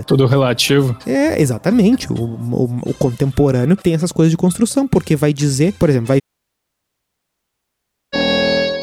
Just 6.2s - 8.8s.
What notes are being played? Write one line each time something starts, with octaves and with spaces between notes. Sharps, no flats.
E1 C#5